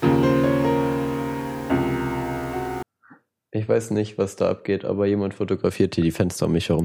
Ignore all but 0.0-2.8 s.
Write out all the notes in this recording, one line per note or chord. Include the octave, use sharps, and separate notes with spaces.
D#2 C#3 F3 A#4
C5
C#5
A#4
C#2 C3 F3
F#4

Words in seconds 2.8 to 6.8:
Ich weiß nicht, was da abgeht, aber jemand fotografiert hier die Fenster um mich herum.